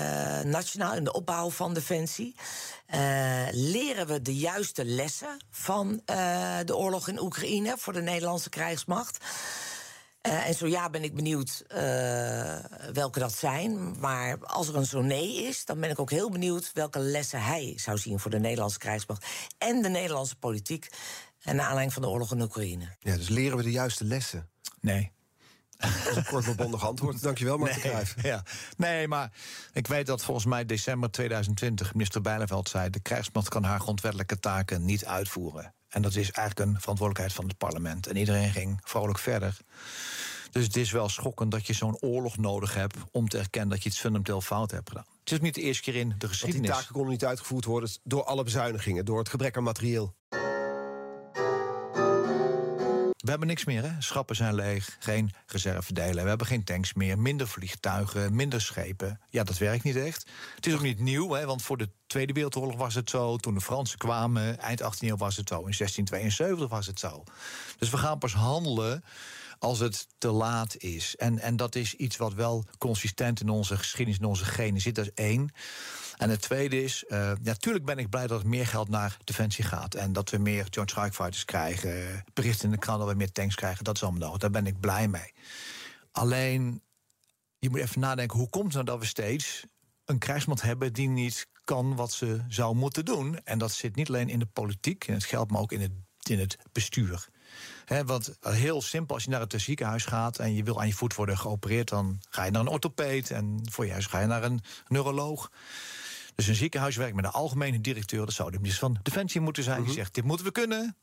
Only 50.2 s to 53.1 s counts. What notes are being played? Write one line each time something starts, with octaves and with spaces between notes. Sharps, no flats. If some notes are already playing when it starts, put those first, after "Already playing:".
C#2 C#4 F5 A5 A#5
A2 E4 G4 G#4 B4 A#5
A#1 F2 G3 E4 A5 D#6
C3 D#3 A#3 F#4
F#3 G#3 B3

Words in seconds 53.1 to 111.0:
We hebben niks meer, hè? Schappen zijn leeg, geen reservedelen. We hebben geen tanks meer, minder vliegtuigen, minder schepen. Ja, dat werkt niet echt. Het is ook niet nieuw, hè? want voor de Tweede Wereldoorlog was het zo. Toen de Fransen kwamen, eind 18e eeuw was het zo. In 1672 was het zo. Dus we gaan pas handelen als het te laat is. En, en dat is iets wat wel consistent in onze geschiedenis, in onze genen zit. Dat is één. En het tweede is, natuurlijk ben ik blij dat er meer geld naar defensie gaat. En dat we meer Joint Strike Fighters krijgen. Berichten in de krant dat we meer tanks krijgen. Dat is allemaal nodig. Daar ben ik blij mee. Alleen, je moet even nadenken, hoe komt het nou dat we steeds een krijgsmacht hebben die niet kan wat ze zou moeten doen? En dat zit niet alleen in de politiek, en het geldt maar ook in het, in het bestuur. He, want heel simpel, als je naar het ziekenhuis gaat en je wil aan je voet worden geopereerd, dan ga je naar een orthopeed en voor je huis ga je naar een neuroloog. Dus een ziekenhuis werkt met een algemene directeur, dat zou de minister van Defensie moeten zijn. Die mhm. zegt: Dit moeten we kunnen.